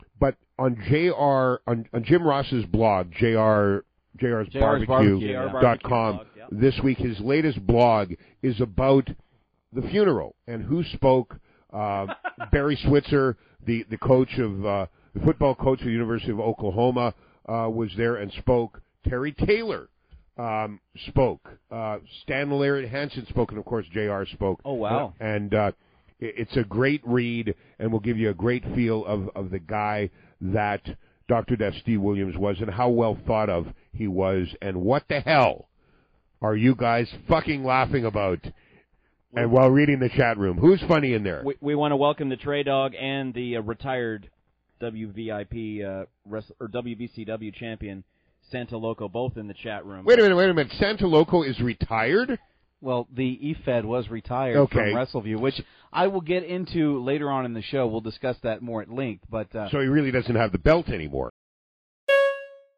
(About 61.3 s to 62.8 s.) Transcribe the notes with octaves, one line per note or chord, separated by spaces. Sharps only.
C#5